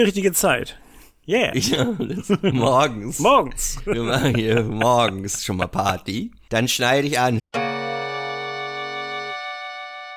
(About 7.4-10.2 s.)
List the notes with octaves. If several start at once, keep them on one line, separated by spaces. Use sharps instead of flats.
C#3 A#3 D5 F#5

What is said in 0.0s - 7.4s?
richtige Zeit. Yeah. Ja, morgens. morgens. Wir machen hier morgens schon mal Party. Dann schneide ich an,